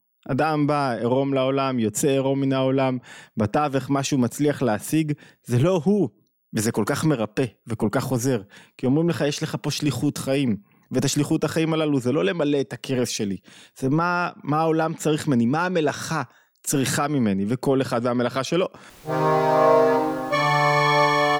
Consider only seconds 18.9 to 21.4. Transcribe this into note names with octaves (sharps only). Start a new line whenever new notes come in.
C3 D#3
D3 D5 C#6